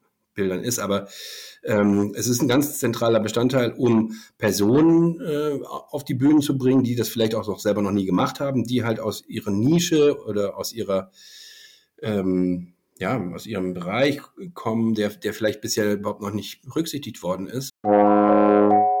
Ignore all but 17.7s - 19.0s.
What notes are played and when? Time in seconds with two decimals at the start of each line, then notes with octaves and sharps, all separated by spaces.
17.85 G#2 F#5
18.07 B5
18.28 C#5
18.49 G#4
18.71 F#5